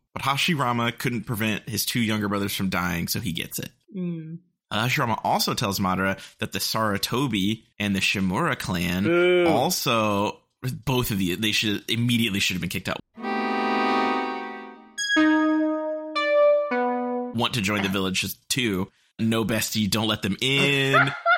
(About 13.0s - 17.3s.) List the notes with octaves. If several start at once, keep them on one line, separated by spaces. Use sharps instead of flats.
A3 B3 C4 D#4 F#4 G4
G#6
D#4
D5
B3